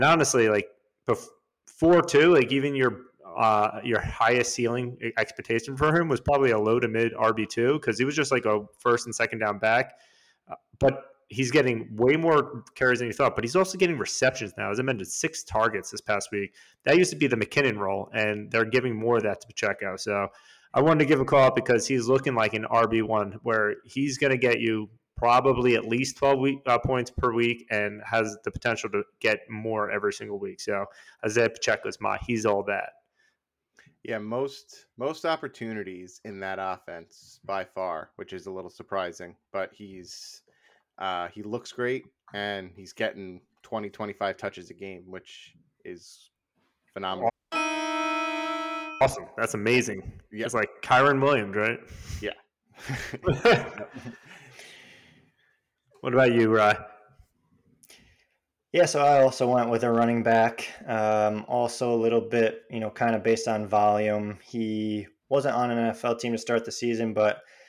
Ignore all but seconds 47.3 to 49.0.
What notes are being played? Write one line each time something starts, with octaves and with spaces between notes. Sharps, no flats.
D#4 E4 E6 D#7